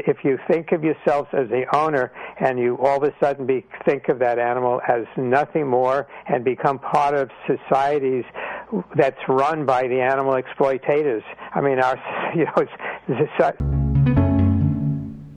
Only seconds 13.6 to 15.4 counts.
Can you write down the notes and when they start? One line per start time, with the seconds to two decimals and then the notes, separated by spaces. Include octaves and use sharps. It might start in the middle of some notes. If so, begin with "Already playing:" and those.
Already playing: C#2 A3 C#4
13.72 C#3
13.95 C#3
14.06 B3
14.16 F#2 A3 C#4
14.38 F#2
14.60 D3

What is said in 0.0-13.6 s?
if you think of yourselves as the owner, and you all of a sudden be, think of that animal as nothing more, and become part of societies that's run by the animal exploitators. I mean, our you know